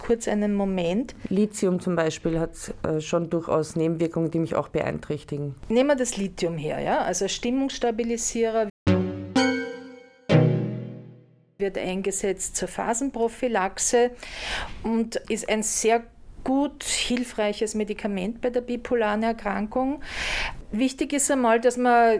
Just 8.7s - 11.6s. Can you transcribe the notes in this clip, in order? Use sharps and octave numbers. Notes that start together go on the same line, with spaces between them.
G2 F#3
C4 A#4 B4 F#6 G6 C#7
B2 D#3 E3 F#3 G#3